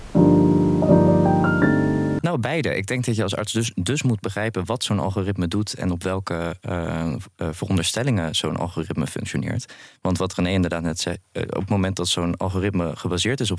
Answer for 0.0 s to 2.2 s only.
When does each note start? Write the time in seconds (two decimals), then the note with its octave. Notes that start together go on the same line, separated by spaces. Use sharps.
0.15 G2 D3 F3 A#3 D#4
0.82 D#5
0.88 G2 D3 F3 A#3 D#4 D5
1.07 D5
1.25 G5
1.44 F6
1.62 G2 D3 A3 C4 D#4 A6